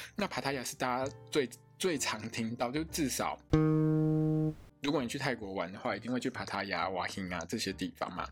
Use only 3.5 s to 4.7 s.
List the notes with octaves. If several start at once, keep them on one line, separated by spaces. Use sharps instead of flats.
D#3